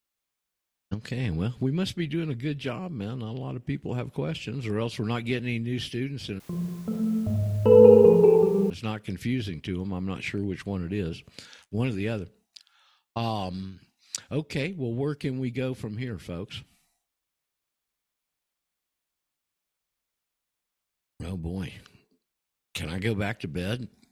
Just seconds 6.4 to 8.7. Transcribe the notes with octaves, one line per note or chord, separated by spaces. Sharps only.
F3
A3
G#2
A3 A4 B4
G#4 A#4
F3 G#4 A#4
G4 A4
G3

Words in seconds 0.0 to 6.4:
Okay, well, we must be doing a good job, man. A lot of people have questions, or else we're not getting any new students and